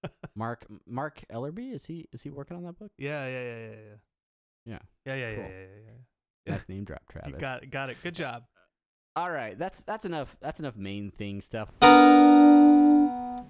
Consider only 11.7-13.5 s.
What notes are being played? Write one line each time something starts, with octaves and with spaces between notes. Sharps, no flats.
B3 D4 A#4